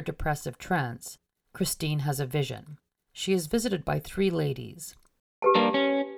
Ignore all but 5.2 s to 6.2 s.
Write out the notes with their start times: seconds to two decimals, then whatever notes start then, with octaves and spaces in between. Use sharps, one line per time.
5.42 G4 B4 A5
5.55 G3 A#3 D4
5.74 C#4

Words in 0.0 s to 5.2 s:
depressive trance, Christine has a vision. She is visited by three ladies